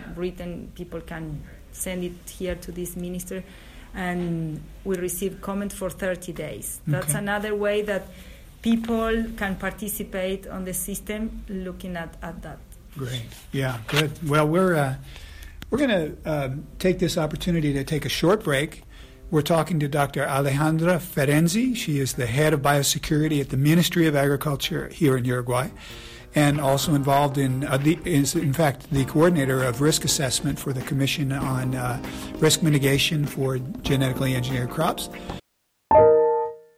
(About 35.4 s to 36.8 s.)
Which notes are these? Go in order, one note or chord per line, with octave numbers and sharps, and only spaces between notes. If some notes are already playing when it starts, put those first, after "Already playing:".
A#4 D#5 A5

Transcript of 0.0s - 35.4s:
written. People can send it here to this minister, and we receive comment for 30 days. That's Okay. another way that people can participate on the system looking at, at that. Great. Yeah, good. Well, we're uh, we're going to um, take this opportunity to take a short break. We're talking to Dr. Alejandra Ferenczi. She is the head of biosecurity at the Ministry of Agriculture here in Uruguay, and also involved in uh, the is in fact the coordinator of risk assessment for the Commission on uh, Risk Mitigation for Genetically Engineered Crops.